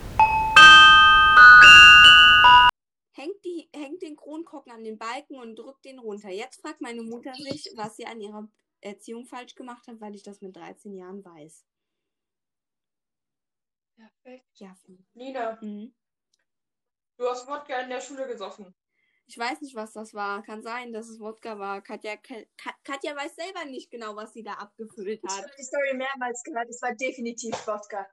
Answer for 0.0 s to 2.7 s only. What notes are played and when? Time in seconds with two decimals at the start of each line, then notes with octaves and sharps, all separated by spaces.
0.19 A5
0.56 D#6 G6 E7 G7
1.37 D#6 F#6
1.61 G#6 E7 F7
2.04 F#7
2.44 B5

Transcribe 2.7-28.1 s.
hängt, die, hängt den Kronkorken an den Balken und drückt den runter. Jetzt fragt meine Mutter sich, was sie an ihrer Erziehung falsch gemacht hat, weil ich das mit 13 Jahren weiß. Perfekt. Ja, ich. Nina, Mhm. du hast Wodka in der Schule gesoffen. Ich weiß nicht, was das war. Kann sein, dass es Wodka war. Katja, Ka- Katja weiß selber nicht genau, was sie da abgefüllt Ich hat. habe die Story mehrmals gehört. Es war definitiv Wodka.